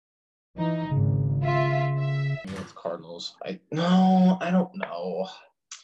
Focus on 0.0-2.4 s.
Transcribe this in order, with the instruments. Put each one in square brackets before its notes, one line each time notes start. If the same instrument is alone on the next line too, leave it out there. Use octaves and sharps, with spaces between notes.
[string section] E3 D#4
[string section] G#1 [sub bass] C#3
[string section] F4 E5
E5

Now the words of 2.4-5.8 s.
to go with Cardinals. I no, I don't know.